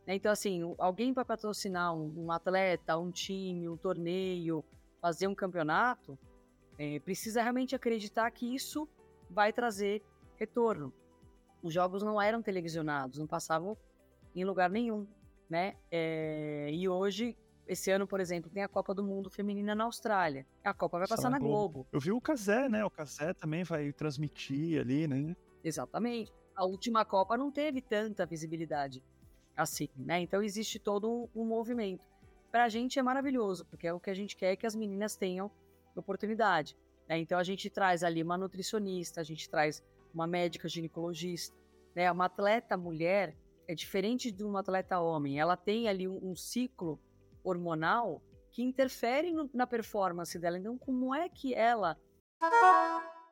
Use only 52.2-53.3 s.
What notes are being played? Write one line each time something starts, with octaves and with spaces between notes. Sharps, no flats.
E4
A#4
F#4
E4